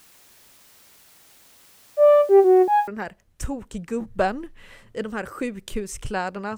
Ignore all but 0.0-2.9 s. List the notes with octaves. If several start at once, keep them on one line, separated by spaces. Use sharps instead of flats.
D5
G4
F#4
G#5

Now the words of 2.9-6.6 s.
den här tokgubben i de här sjukhuskläderna